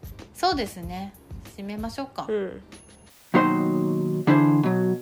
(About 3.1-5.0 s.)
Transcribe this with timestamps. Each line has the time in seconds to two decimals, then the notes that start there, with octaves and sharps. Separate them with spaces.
3.34 D#2 B2 F#3 D#4 C5 C6
4.27 D3 E3 D4 E4 G#4 C5
4.63 B2 F#3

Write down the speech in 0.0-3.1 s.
そうですね。締めましょうか、うん。